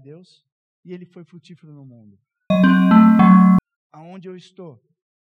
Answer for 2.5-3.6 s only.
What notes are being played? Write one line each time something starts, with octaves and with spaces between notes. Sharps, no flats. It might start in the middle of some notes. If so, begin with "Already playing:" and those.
Already playing: F#3 D#5
C4
A3
F#3